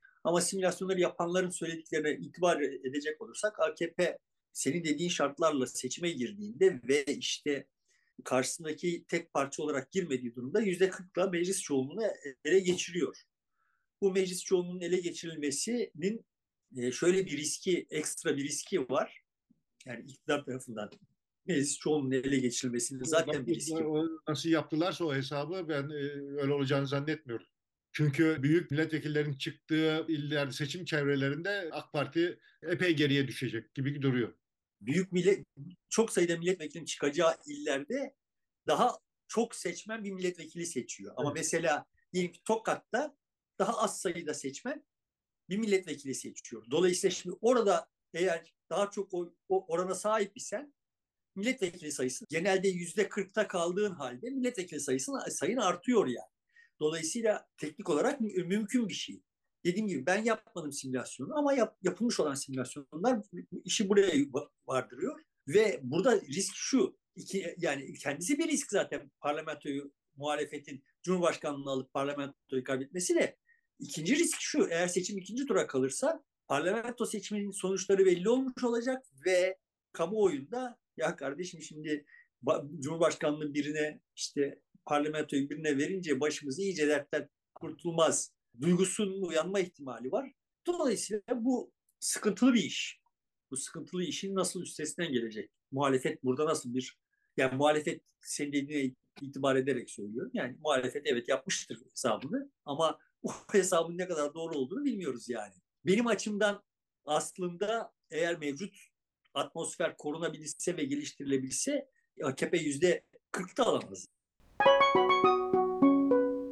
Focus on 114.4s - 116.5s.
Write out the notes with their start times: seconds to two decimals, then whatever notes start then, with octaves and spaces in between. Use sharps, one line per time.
114.60 G#5
114.66 C#5 B5
114.80 C#6
114.95 F#4 B5
115.09 C#6
115.24 F#4 D#6
115.53 F#4
115.82 C#4 C#6
116.11 B4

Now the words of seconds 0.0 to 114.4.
Ama simülasyonları yapanların söylediklerine itibar edecek olursak AKP senin dediğin şartlarla seçime girdiğinde ve işte karşısındaki tek parça olarak girmediği durumda yüzde kırkla meclis çoğunluğunu ele geçiriyor. Bu meclis çoğunluğunun ele geçirilmesinin e, şöyle bir riski, ekstra bir riski var. Yani iktidar tarafından meclis çoğunluğunun ele geçirilmesinin zaten bir riski var. Nasıl yaptılarsa o hesabı ben e, öyle olacağını zannetmiyorum. Çünkü büyük milletvekillerin çıktığı illerde seçim çevrelerinde AK Parti epey geriye düşecek gibi duruyor. Büyük millet çok sayıda milletvekilinin çıkacağı illerde daha çok seçmen bir milletvekili seçiyor. Ama evet. mesela diyelim ki Tokat'ta daha az sayıda seçmen bir milletvekili seçiyor. Dolayısıyla şimdi orada eğer daha çok o, o orana sahip isen milletvekili sayısı genelde yüzde kırkta kaldığın halde milletvekili sayısının sayın artıyor yani. Dolayısıyla teknik olarak mümkün bir şey. Dediğim gibi ben yapmadım simülasyonu ama yap, yapılmış olan simülasyonlar işi buraya vardırıyor. Ve burada risk şu, iki, yani kendisi bir risk zaten parlamentoyu muhalefetin Cumhurbaşkanlığını alıp parlamentoyu kaybetmesi de İkinci risk şu, eğer seçim ikinci tura kalırsa parlamento seçiminin sonuçları belli olmuş olacak ve kamuoyunda ya kardeşim şimdi Cumhurbaşkanlığı birine işte parlamentoyu birine verince başımız iyice dertten kurtulmaz duygusunun uyanma ihtimali var. Dolayısıyla bu sıkıntılı bir iş. Bu sıkıntılı işin nasıl üstesinden gelecek? Muhalefet burada nasıl bir yani muhalefet senin dediğine itibar ederek söylüyorum. Yani muhalefet evet yapmıştır hesabını ama o hesabın ne kadar doğru olduğunu bilmiyoruz yani. Benim açımdan aslında eğer mevcut atmosfer korunabilse ve geliştirilebilse AKP yüzde 40 da alamaz.